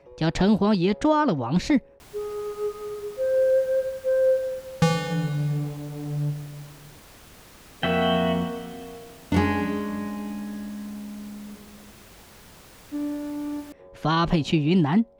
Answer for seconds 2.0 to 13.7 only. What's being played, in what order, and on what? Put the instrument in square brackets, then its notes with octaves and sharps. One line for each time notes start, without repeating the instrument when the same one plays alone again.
[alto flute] G#4
C5
C5
[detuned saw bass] D3 [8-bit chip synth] E3
[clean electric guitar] F2 [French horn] A#3 [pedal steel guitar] F#4 E5 G5
[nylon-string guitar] G#3 C#4 D4
[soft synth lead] D4